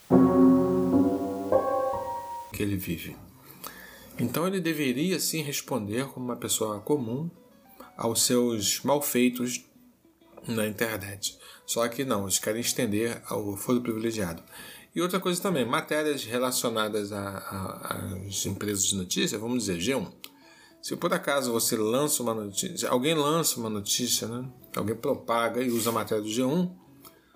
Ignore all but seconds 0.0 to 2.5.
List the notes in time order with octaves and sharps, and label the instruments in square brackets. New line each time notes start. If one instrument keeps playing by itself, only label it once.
[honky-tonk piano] F2 C3 F#3 C#5 F5
G2 C#4
C5 C#5 G5
A#5